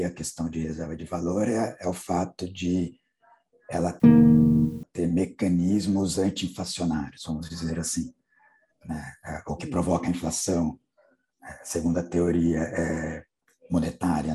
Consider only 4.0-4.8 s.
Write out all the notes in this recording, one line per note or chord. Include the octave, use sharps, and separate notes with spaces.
F1 D#3 A#3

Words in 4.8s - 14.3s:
ter mecanismos anti-inflacionários, vamos dizer assim né, é, o que provoca a inflação, é, segundo a teoria é, monetária,